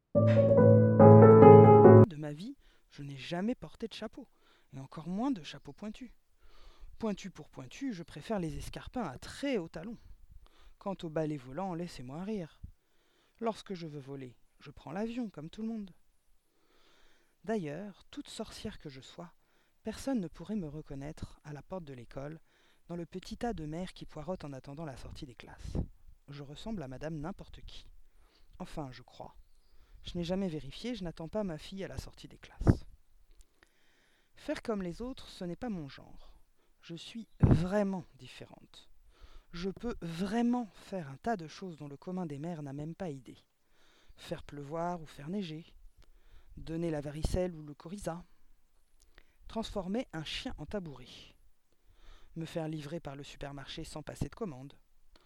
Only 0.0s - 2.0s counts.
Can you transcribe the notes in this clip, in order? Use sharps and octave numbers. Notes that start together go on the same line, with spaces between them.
A2 D5
C#5
C#5
A2 B4
A2 G#4
A4
A2 G#4
G#4
A2 F#4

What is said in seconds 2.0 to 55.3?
de ma vie, je n'ai jamais porté de chapeau, et encore moins de chapeau pointu. Pointu pour pointu, je préfère les escarpins à très hauts talons. Quant au balai volant, laissez-moi rire. Lorsque je veux voler, je prends l'avion, comme tout le monde. D'ailleurs, toute sorcière que je sois, personne ne pourrait me reconnaître à la porte de l'école, dans le petit tas de mères qui poirotent en attendant la sortie des classes. Je ressemble à madame n'importe qui. Enfin, je crois. Je n'ai jamais vérifié, je n'attends pas ma fille à la sortie des classes. Faire comme les autres, ce n'est pas mon genre. Je suis vraiment différente. Je peux vraiment faire un tas de choses dont le commun des mères n'a même pas idée. Faire pleuvoir ou faire neiger. Donner la varicelle ou le coryza. Transformer un chien en tabouret. Me faire livrer par le supermarché sans passer de commande.